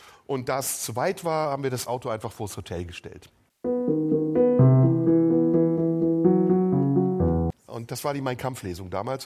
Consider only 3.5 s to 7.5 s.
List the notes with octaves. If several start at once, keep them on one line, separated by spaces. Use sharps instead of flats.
B3
D#3
D#3
B3
C3
E3
E3
B3
E3
E3
E3
F#3
F#3
C#3
F#3
E2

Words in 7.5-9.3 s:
Und das war die Mein Kampf-Lesung damals.